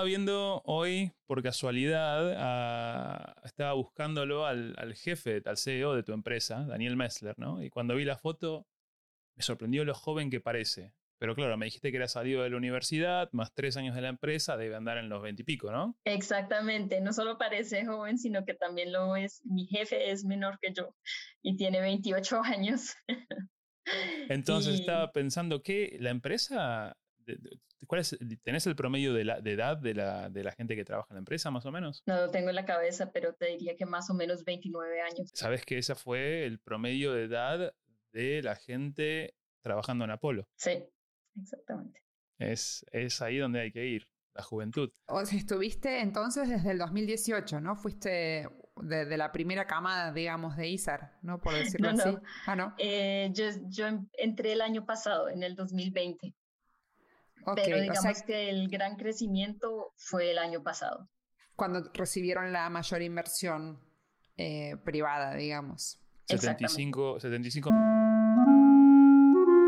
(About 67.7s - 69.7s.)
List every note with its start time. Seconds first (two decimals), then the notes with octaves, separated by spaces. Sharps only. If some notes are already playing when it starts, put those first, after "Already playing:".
Already playing: A3
68.36 B3
68.46 C#4
69.34 F#4
69.45 F4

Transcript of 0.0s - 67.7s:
viendo hoy, por casualidad, estaba buscándolo al, al, jefe, al CEO de tu empresa, Daniel Messler, ¿no? Y cuando vi la foto, me sorprendió lo joven que parece. Pero claro, me dijiste que era salido de la universidad, más tres años de la empresa, debe andar en los veintipico, ¿no? Exactamente, no solo parece joven, sino que también lo es. Mi jefe es menor que yo y tiene 28 años. Entonces estaba pensando que la empresa, ¿cuál es, ¿tenés el promedio de, la, de edad de la, de la gente que trabaja en la empresa más o menos? No lo tengo en la cabeza, pero te diría que más o menos 29 años. ¿Sabes que ese fue el promedio de edad de la gente trabajando en Apolo? Sí exactamente. Es, es ahí donde hay que ir, la juventud. O sea, estuviste entonces desde el 2018, ¿no? Fuiste de, la primera camada, digamos, de ISAR, ¿no? Por decirlo así. Ah, no. Eh, yo, yo, entré el año pasado, en el 2020. Pero digamos que el gran crecimiento fue el año pasado. Cuando recibieron la mayor inversión eh, privada, digamos. 75, 75